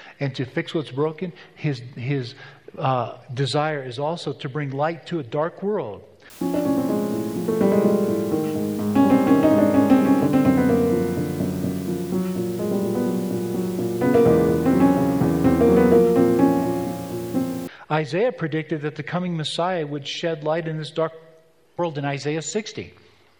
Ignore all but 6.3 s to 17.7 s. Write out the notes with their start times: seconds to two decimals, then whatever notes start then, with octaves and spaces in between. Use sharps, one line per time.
6.41 F3 C#4
6.54 D4
6.65 A2 C#4
6.77 C4
6.89 F3 G#3
7.12 A2
7.36 F3
7.48 A3
7.60 A2 G3
7.72 G#3
7.83 F3 G#3
8.07 A2
8.31 D#3
8.55 G#2
8.79 G#2
8.95 C#4
9.03 G3
9.10 C4
9.26 D#3 C#4
9.43 D#4
9.51 G#2
9.58 D4
9.74 G#2 C#4
9.90 C4
9.98 G3
10.05 C#4
10.22 D3
10.33 C4
10.45 F#2 C4
10.57 B3
10.69 F#2 A#3
10.92 F3
11.17 D3
11.40 F#2
11.64 F#2
11.88 F3
12.12 F#3
12.36 A#2
12.59 F#3 G#3
12.71 G3
12.82 A#2
12.95 B3
13.07 F#3
13.31 A#2
13.54 F#3
13.78 A#2
14.01 C#3 B3
14.14 A#3
14.26 E2 G#3
14.49 E2
14.66 C4
14.73 F#3
14.80 C#4
14.97 C#3
15.21 E2
15.44 E2 C4
15.61 A#3
15.68 F#3
15.76 B3
15.92 F3 A#3
16.16 A#2 C4
16.39 F3 C#4
16.63 A#2
16.87 F3
17.10 A#2
17.34 F3 C4